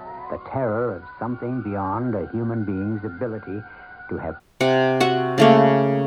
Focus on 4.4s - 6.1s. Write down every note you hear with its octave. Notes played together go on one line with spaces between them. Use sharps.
C3 F#5
F#4 E5 F#5
C#3 A3 A#3